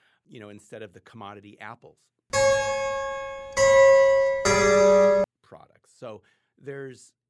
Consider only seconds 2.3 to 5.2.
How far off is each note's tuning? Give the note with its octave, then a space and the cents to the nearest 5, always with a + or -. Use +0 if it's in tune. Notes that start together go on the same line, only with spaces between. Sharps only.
C#5 -30 G#5 +20
C#5 -40 B5 -10
G3 -5 G#4 +0 D5 +0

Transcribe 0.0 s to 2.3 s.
you know instead of the commodity apples